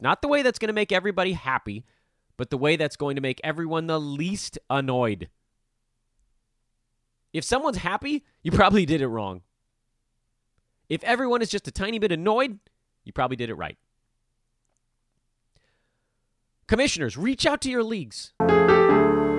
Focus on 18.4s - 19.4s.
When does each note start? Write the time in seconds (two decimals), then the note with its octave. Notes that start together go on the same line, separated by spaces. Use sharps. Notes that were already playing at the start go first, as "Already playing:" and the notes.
Already playing: F2 C#3 F3 A3
18.49 G#4
18.68 G4 A4
18.89 D2 D3 F#3 A3 G#4